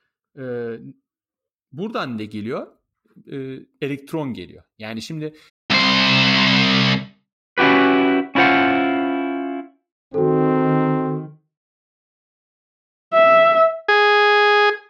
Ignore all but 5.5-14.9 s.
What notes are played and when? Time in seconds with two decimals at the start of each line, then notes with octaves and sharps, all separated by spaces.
5.71 C2 C5
7.58 C#4 E4 F#4 G4 B4
8.35 C#4 E4 F4 C5 F#5
10.14 D#3 C4 F#4 A4
13.13 E5
13.88 G#4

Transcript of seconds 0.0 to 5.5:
Ee, buradan ne geliyor? E, elektron geliyor. Yani şimdi